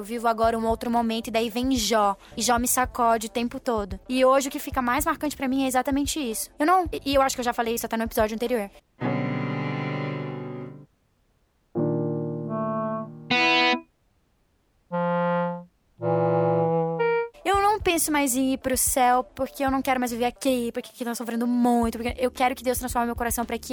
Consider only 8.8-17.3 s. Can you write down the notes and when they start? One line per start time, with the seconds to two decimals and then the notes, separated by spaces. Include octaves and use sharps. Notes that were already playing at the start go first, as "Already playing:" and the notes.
9.01 B2 D3 F#3 G3 C4 C#4
11.75 A#2 D#3 D4
12.41 A3
13.31 B3 E4
14.93 F3
16.01 A#2 E3
16.99 A#4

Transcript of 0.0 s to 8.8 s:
Eu vivo agora um outro momento e daí vem Jó. E Jó me sacode o tempo todo. E hoje o que fica mais marcante pra mim é exatamente isso. Eu não, e eu acho que eu já falei isso até no episódio anterior.